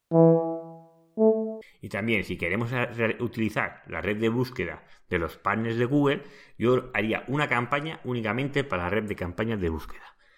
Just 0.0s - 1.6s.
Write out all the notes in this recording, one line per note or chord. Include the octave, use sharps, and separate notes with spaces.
E3
A3